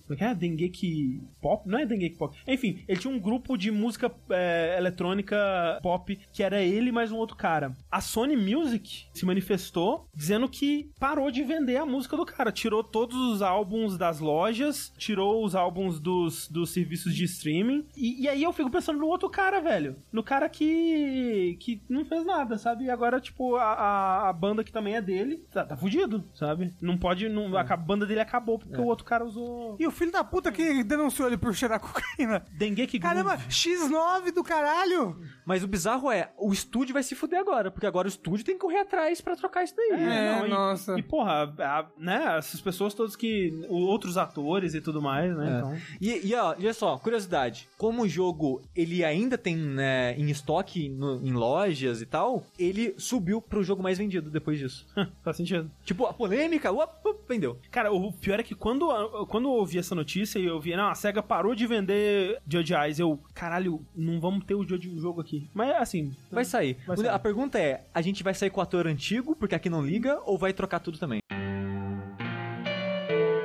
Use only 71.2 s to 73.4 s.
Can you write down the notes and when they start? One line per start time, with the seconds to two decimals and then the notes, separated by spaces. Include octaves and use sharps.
71.31 G2
72.20 A#2 F3
72.66 F#3 D5
73.09 E3 A4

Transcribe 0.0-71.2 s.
Como é que é? Dengeki Pop? Não é Dengeki Pop. Enfim, ele tinha um grupo de música é, eletrônica pop, que era ele mais um outro cara. A Sony Music se manifestou dizendo que parou de vender a música do cara, tirou todos os álbuns das lojas, tirou os álbuns dos, dos serviços de streaming. E, e aí eu fico pensando no outro cara, velho. No cara que. que não fez nada, sabe? E agora, tipo, a, a, a banda que também é dele, tá, tá fudido, sabe? Não pode. Não, a banda dele acabou porque o outro cara usou. E o filho da puta que denunciou ele por cheirar cocaína. Dengeki Caramba, Groove. X9 do caralho! Mas o bizarro é, o estúdio vai se fuder agora, porque agora o estúdio tem que correr atrás pra trocar isso daí. É, e- nossa. E, porra, a- né, essas pessoas todas que. Outros atores e tudo mais, né? É. Então. E, e, ó, olha só, curiosidade. Como o jogo ele ainda tem né, em estoque no- em lojas e tal, ele subiu pro jogo mais vendido depois disso. Faz sentido. tipo, a polêmica, uop, uop, vendeu. Cara, o pior é que quando, quando eu ouvi essa notícia e eu vi, não, a SEGA parou de vender Judge Eyes, eu, caralho, não vamos ter o Judge- o jogo aqui. Mas assim. Vai sair. Vai sair. A pergunta é, a gente vai sair com o ator antigo, porque aqui não liga, ou vai trocar tudo também?